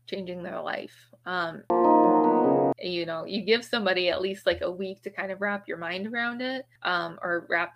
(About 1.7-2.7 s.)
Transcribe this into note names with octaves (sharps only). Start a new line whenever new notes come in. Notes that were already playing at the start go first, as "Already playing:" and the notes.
Already playing: F3 A#3
D#4
F#3
B3
C#3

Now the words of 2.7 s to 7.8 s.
you know, you give somebody at least like a week to kind of wrap your mind around it um or wrap